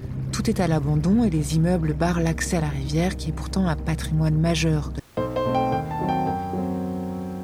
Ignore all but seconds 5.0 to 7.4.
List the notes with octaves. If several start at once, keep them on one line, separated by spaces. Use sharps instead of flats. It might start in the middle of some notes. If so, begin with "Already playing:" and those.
B1 C5
C5
B2 A3 C4
G5
D#2 G5
A5
D#3 F#3 C4
G5
F#2 G5
F#3 C4